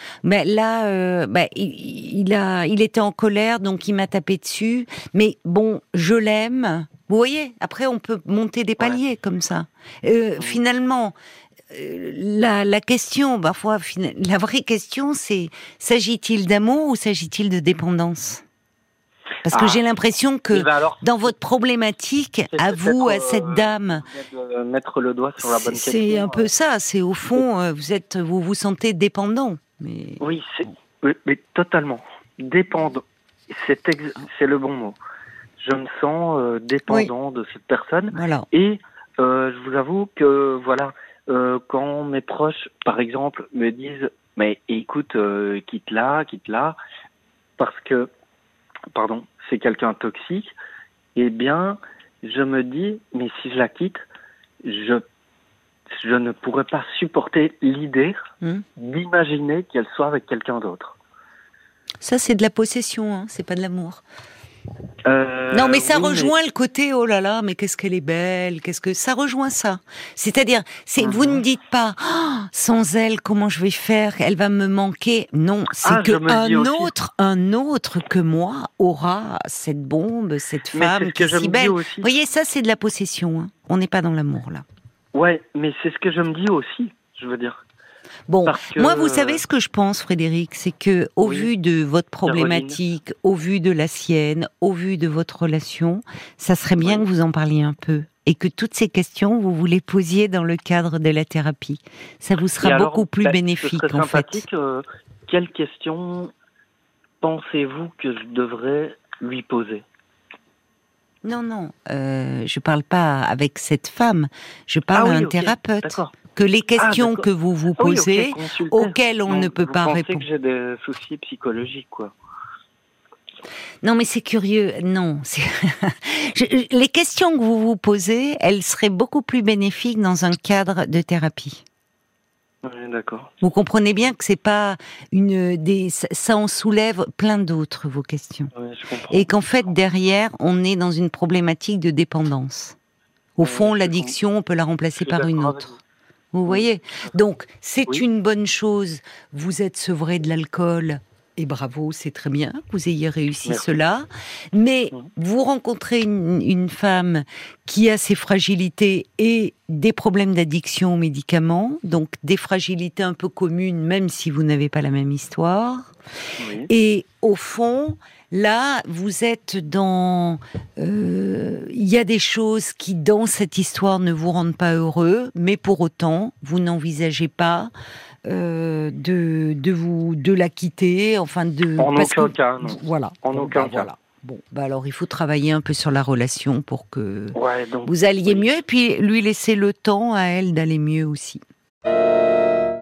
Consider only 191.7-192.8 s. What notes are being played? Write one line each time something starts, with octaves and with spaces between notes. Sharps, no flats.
D2 A#2 F#3 D#5 E5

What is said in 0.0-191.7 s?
Mais là, euh, bah, il, il a, il était en colère, donc il m'a tapé dessus. Mais bon, je l'aime. Vous voyez, après on peut monter des paliers comme ça. Euh, Finalement, la, la question, parfois, la vraie question, c'est s'agit-il d'amour ou s'agit-il de dépendance? Parce que Ah. j'ai l'impression que Eh ben alors, dans votre problématique, à vous, à peut-être, cette euh, dame, vous venez de mettre le doigt sur la bonne question. c'est un peu ça. C'est au fond, euh, vous êtes, vous vous sentez dépendant. Mais Oui, mais totalement. Dépendant. C'est, ex- le bon mot. Je me sens euh, dépendant de cette personne. voilà. Et euh, je vous avoue que voilà, euh, quand mes proches, par exemple, me disent mais écoute, euh, quitte-la, quitte-la, parce que, pardon, c'est quelqu'un toxique, eh bien, je me dis mais si je la quitte, je je ne pourrais pas supporter l'idée Hmm. d'imaginer qu'elle soit avec quelqu'un d'autre. Ça, c'est de la possession, hein, c'est pas de l'amour. Euh, non, mais ça oui, rejoint le côté oh là là, mais qu'est-ce qu'elle est belle, qu'est-ce que ça rejoint ça. C'est-à-dire, c'est vous Mhm. ne dites pas Ah, sans elle, comment je vais faire, elle va me manquer. Non, c'est Ah, que un aussi. autre, un autre que moi aura cette bombe, cette femme qui que est si belle. Vous voyez, ça c'est de la possession. hein. On n'est pas dans l'amour là. Ouais, mais c'est ce que je me dis aussi. Je veux dire. Bon, que- moi, vous savez ce que je pense, Frédéric, c'est que au Oui. vu de votre problématique, au vu de la sienne, au vu de votre relation, ça serait bien Oui. que vous en parliez un peu et que toutes ces questions vous vous les posiez dans le cadre de la thérapie. Ça vous sera alors, beaucoup plus bah, bénéfique ce en fait. euh, quelles questions pensez-vous que je devrais lui poser? Non, non, euh, je parle pas avec cette femme. Je parle Ah à oui, un thérapeute. D'accord. Que les questions d'accord. que vous vous Ah oui, posez, auxquelles on ne peut vous pas répondre. que j'ai des soucis psychologiques, quoi. Non, mais c'est curieux. Non, les questions que vous vous posez, elles seraient beaucoup plus bénéfiques dans un cadre de thérapie. Oui, d'accord. Vous comprenez bien que c'est pas une des ça- en soulève plein d'autres vos questions Oui, je comprends. et qu'en fait derrière on est dans une problématique de dépendance. Au fond, l'addiction, on peut la remplacer par une autre. Vous. Voyez Donc, c'est Oui. une bonne chose. Vous êtes sevré de l'alcool. Et bravo, c'est très bien que vous ayez réussi Merci. cela. Mais vous rencontrez une, une femme qui a ses fragilités et des problèmes d'addiction aux médicaments, donc des fragilités un peu communes, même si vous n'avez pas la même histoire. Oui. Et au fond, là, vous êtes dans... euh, Il y a des choses qui, dans cette histoire, ne vous rendent pas heureux, mais pour autant, vous n'envisagez pas euh, de, de, vous, de la quitter, enfin de... En parce aucun que- cas, non. Voilà. En aucun bah, cas. Voilà. Bon, bah alors il faut travailler un peu sur la relation pour que Ouais, donc. vous alliez oui. mieux, et puis lui laisser le temps à elle d'aller mieux aussi.